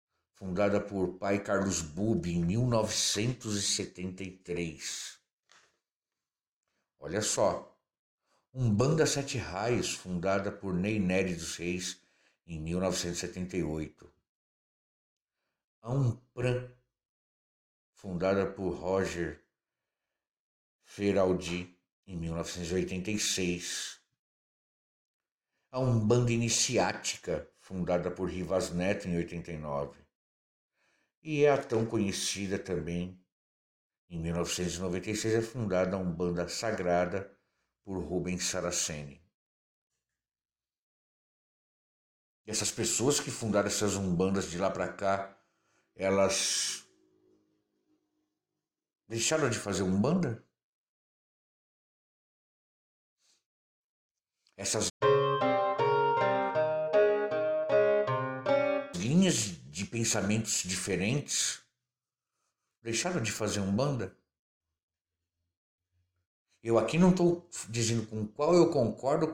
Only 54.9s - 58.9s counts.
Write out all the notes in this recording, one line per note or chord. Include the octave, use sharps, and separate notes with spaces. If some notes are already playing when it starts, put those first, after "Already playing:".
C#3 C5
G3 C4
C#3 A#4
G3 C4
D#3
G#3 C#4
D#3
G#3 C#4
C3
G3 C#4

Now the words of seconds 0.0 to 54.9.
fundada por pai Carlos Bubi em 1973. Olha só. Umbanda Sete Raios, fundada por Ney Nery dos Reis em 1978. A Umpran, fundada por Roger Feraldi, em 1986. A Umbanda Iniciática, fundada por Rivas Neto em 89. E é a tão conhecida também, em 1996 é fundada a Umbanda Sagrada por Rubens Saraceni. Essas pessoas que fundaram essas umbandas de lá para cá, elas deixaram de fazer umbanda? essas